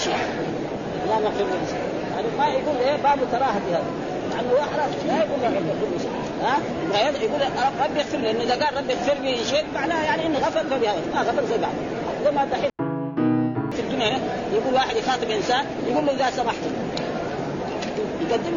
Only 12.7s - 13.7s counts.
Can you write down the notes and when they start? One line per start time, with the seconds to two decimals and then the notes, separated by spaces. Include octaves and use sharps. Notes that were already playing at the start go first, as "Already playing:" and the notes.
12.79 C#3 E3
13.17 B2 D#3
13.55 A2 C#3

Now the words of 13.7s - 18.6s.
في الدنيا يقول واحد يخاطب إنسان يقول له إذا سمحت. يقدم